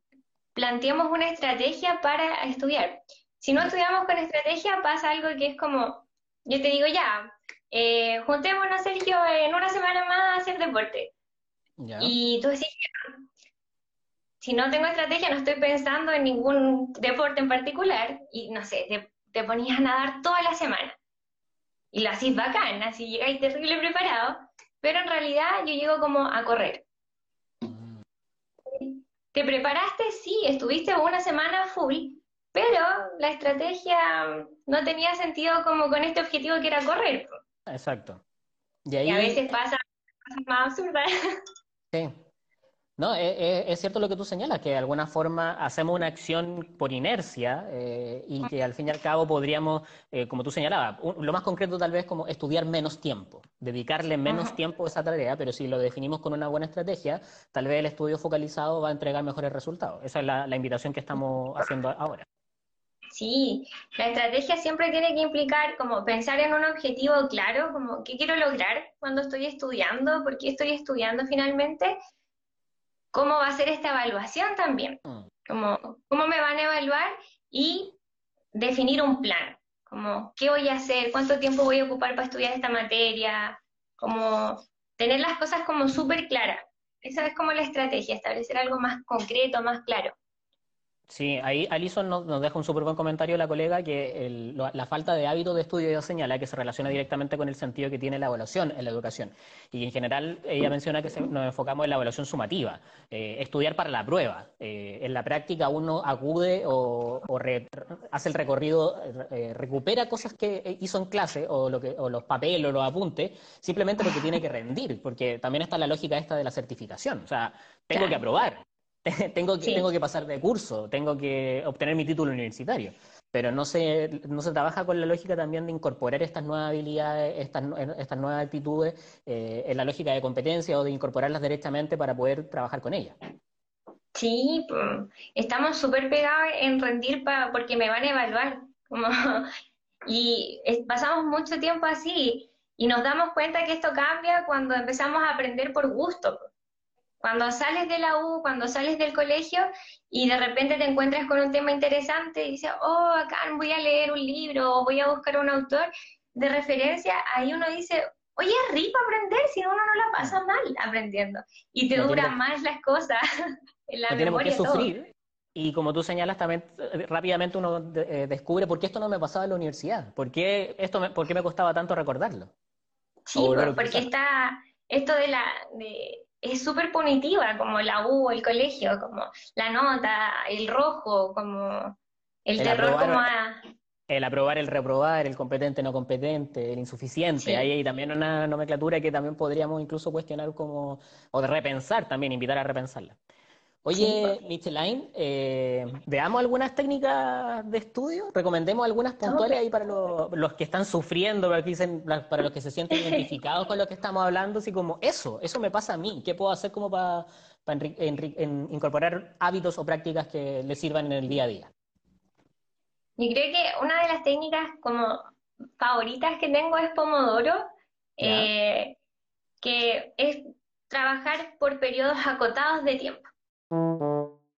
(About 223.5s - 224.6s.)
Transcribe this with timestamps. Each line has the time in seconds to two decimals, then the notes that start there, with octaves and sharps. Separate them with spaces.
223.72 E3
224.00 D3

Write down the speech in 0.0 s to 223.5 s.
planteemos una estrategia para estudiar. Si no estudiamos con estrategia, pasa algo que es como, yo te digo ya, eh, juntémonos, Sergio, en una semana más a hacer deporte. Y tú decís, si no tengo estrategia, no estoy pensando en ningún deporte en particular, y no sé, te, te ponías a nadar toda la semana. Y lo hacís bacán, así llegáis terrible preparado, pero en realidad yo llego como a correr. Mm. ¿Te preparaste? Sí, estuviste una semana full, pero la estrategia no tenía sentido como con este objetivo que era correr. Exacto. Y, a veces pasa cosas más absurdas. Sí. No, e, e, es, cierto lo que tú señalas, que de alguna forma hacemos una acción por inercia eh, y que al fin y al cabo podríamos, eh, como tú señalabas, lo más concreto tal vez como estudiar menos tiempo, dedicarle menos tiempo a esa tarea, pero si lo definimos con una buena estrategia, tal vez el estudio focalizado va a entregar mejores resultados. Esa es la invitación que estamos haciendo ahora. Sí, la estrategia siempre tiene que implicar como pensar en un objetivo claro, como qué quiero lograr cuando estoy estudiando, por qué estoy estudiando finalmente, cómo va a ser esta evaluación también, mm. como cómo me van a evaluar y definir un plan, como qué voy a hacer, cuánto tiempo voy a ocupar para estudiar esta materia, como tener las cosas como súper claras. Esa es como la estrategia, establecer algo más concreto, más claro. Sí, ahí Alison nos, deja un súper buen comentario la colega que la falta de hábito de estudio ella señala que se relaciona directamente con el sentido que tiene la evaluación en la educación. Y en general ella menciona que nos enfocamos en la evaluación sumativa, eh, estudiar para la prueba. Eh, en la práctica uno acude o, hace el recorrido, eh, recupera cosas que hizo en clase o, lo que, o los papeles o los apuntes, simplemente porque tiene que rendir, porque también está la lógica esta de la certificación. O sea, tengo que aprobar. tengo, que, tengo que pasar de curso, tengo que obtener mi título universitario. Pero no se, no se trabaja con la lógica también de incorporar estas nuevas habilidades, estas, estas nuevas actitudes eh, en la lógica de competencia o de incorporarlas directamente para poder trabajar con ellas. Sí, estamos súper pegados en rendir porque me van a evaluar. y pasamos mucho tiempo así y nos damos cuenta que esto cambia cuando empezamos a aprender por gusto. Cuando sales de la U, cuando sales del colegio y de repente te encuentras con un tema interesante y dices, oh, acá voy a leer un libro o voy a buscar un autor de referencia, ahí uno dice, oye, es rico aprender si uno no la pasa mal aprendiendo. Y te duran más las cosas en la memoria. que sufrir. Y como tú señalas, también eh, rápidamente uno eh, descubre por qué esto no me pasaba en la universidad, por qué, esto me, por qué me costaba tanto recordarlo. Sí, porque está esto de la, de, es súper punitiva, como la U, el colegio, como la nota, el rojo, como el, terror como a... El aprobar, el reprobar, el competente, no competente, el insuficiente. Ahí hay también una nomenclatura que también podríamos incluso cuestionar como, o de repensar también, invitar a repensarla. Oye, Micheline, eh, veamos algunas técnicas de estudio, recomendemos algunas puntuales ahí para los que están sufriendo, para, que para los que se sienten identificados con lo que estamos hablando, así como eso, eso me pasa a mí, ¿qué puedo hacer como para, incorporar hábitos o prácticas que les sirvan en el día a día? Yo creo que una de las técnicas como favoritas que tengo es Pomodoro, eh, que es trabajar por periodos acotados de tiempo.